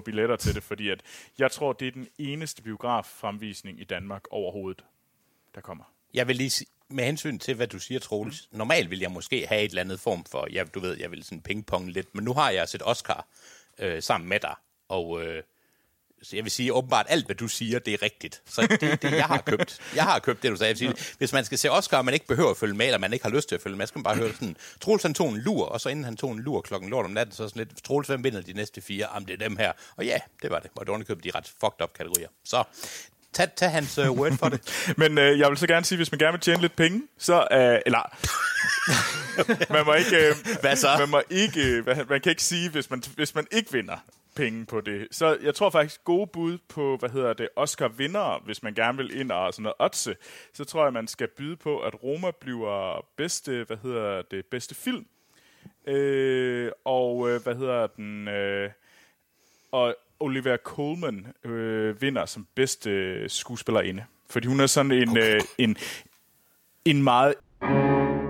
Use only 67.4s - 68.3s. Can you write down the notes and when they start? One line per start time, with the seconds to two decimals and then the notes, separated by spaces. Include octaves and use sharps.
67.65 D2 C#3